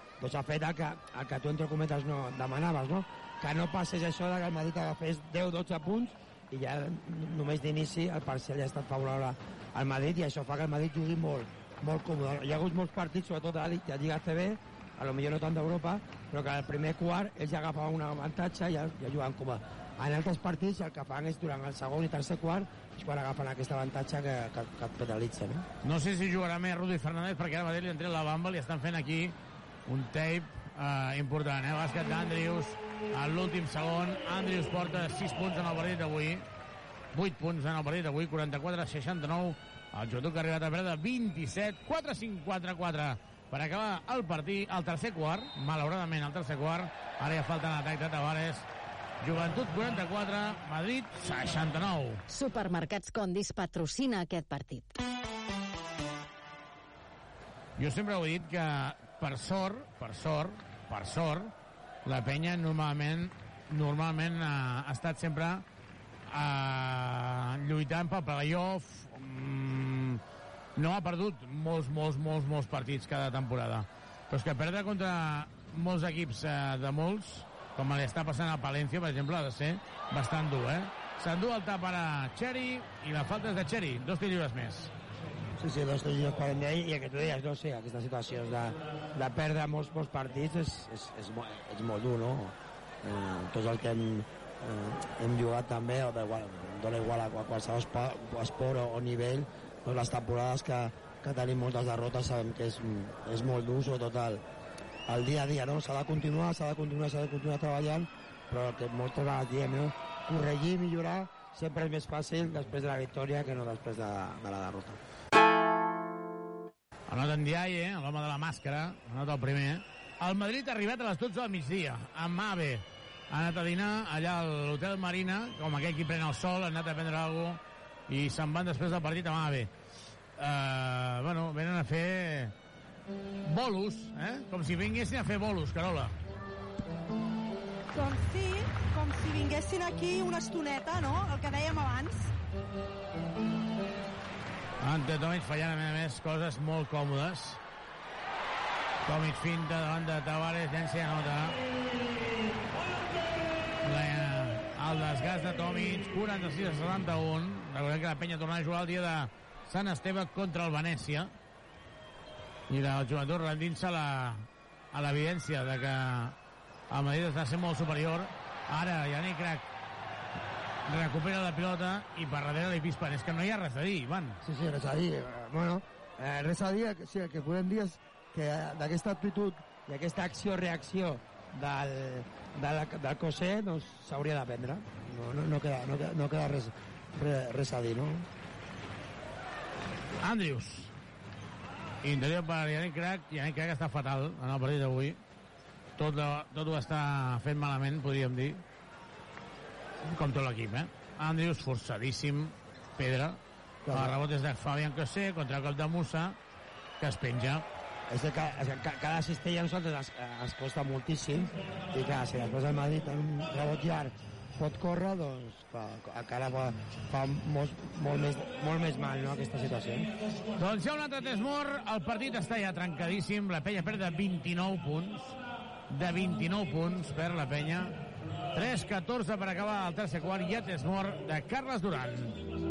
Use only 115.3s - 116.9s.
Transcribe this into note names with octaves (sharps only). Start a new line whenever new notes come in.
F3 A3 E4 A4 G#5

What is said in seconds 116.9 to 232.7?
Anota en Diaye, l'home de la màscara, anota el primer. El Madrid ha arribat a les 12 del migdia, amb Mave. Ha anat a dinar allà a l'Hotel Marina, com aquell qui pren el sol, ha anat a prendre alguna cosa, i se'n van després del partit a Mave. Uh, bueno, venen a fer bolos, eh? Com si vinguessin a fer bolos, Carola. Doncs sí, com si vinguessin aquí una estoneta, no?, el que dèiem abans. Ante Tomic fallant, a més a més, coses molt còmodes. Tomic finta davant de Tavares, llença i anota. El desgast de Tomic, 46 a 71. Recordem que la penya tornarà a jugar el dia de Sant Esteve contra el Venècia. I la joventut rendint-se a l'evidència de que el Madrid està sent molt superior. Ara, Yannick Crac recupera la pilota i per darrere li pispen. És que no hi ha res a dir, Ivan. Sí, sí, res a dir. Eh, Bueno, eh, res a dir, que- sí, el que podem dir és que d'aquesta actitud i aquesta acció-reacció del, del, del Cosé doncs, s'hauria d'aprendre. No, no, no, queda, no, queda, no queda res, res, res a dir, no? Andrius. Interior per Yannick Crac. Yannick Crac està fatal en el partit d'avui. Tot, tot ho està fent malament, podríem dir. Com tot l'equip, eh? Andrius, forçadíssim. Pedra. El rebot és de Fabián Cosé contra el cop de Musa, que es penja. És que, és que ca- cada cistella a nosaltres ens, ens costa moltíssim i clar, si després el Madrid en un rebot llarg pot córrer, doncs clar, encara fa, fa molt, molt, més, molt més mal no, aquesta situació. Doncs hi ha un altre Tesmor, el partit està ja trencadíssim, la penya perd de 29 punts, de 29 punts per la penya, 3-14 per acabar el tercer quart, i ha Tesmor de Carles Duran.